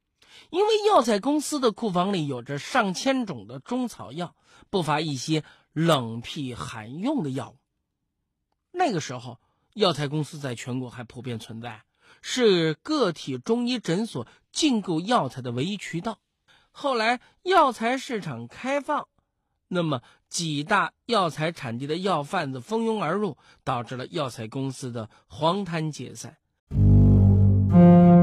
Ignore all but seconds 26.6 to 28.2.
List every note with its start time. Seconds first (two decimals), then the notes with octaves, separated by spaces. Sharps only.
26.74 G1
27.72 F3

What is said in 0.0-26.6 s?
因为药材公司的库房里有着上千种的中草药，不乏一些冷僻罕用的药物。那个时候，药材公司在全国还普遍存在，是个体中医诊所进购药材的唯一渠道。后来药材市场开放，那么几大药材产地的药贩子蜂拥而入，导致了药材公司的黄摊解散。